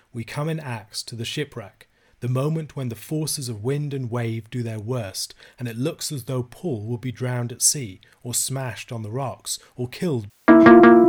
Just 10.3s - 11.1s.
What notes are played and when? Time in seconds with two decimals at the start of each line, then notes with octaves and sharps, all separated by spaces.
10.48 A#3 E4
10.66 A#3 F4
10.83 A#3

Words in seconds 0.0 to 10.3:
we come in Acts to the shipwreck the moment when the forces of wind and wave do their worst, and it looks as though Paul will be drowned at sea, or smashed on the rocks, or killed